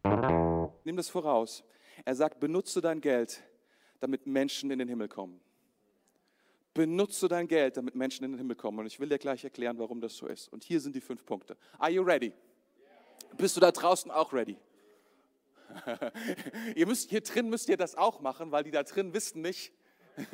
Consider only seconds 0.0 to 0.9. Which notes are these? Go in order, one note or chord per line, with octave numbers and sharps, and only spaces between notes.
G2
G#2
A#2
C3
E2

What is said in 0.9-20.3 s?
nehme das voraus. Er sagt, benutze dein Geld, damit Menschen in den Himmel kommen. Benutze dein Geld, damit Menschen in den Himmel kommen. Und ich will dir gleich erklären, warum das so ist. Und hier sind die fünf Punkte. Are you ready? Bist du da draußen auch ready? ihr müsst, hier drin müsst ihr das auch machen, weil die da drin wissen nicht,